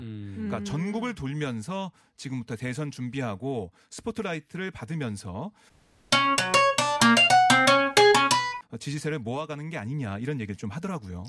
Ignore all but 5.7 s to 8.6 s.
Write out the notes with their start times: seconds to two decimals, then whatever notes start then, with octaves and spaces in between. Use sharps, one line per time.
6.12 C#4
6.38 F#3
6.54 C#5
6.78 D4
7.01 A#3
7.17 F5
7.30 F#5
7.50 C4
7.67 C#4
7.97 G#4
8.14 C#4
8.31 B4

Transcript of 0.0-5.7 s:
음. 그러니까 음. 전국을 돌면서 지금부터 대선 준비하고 스포트라이트를 받으면서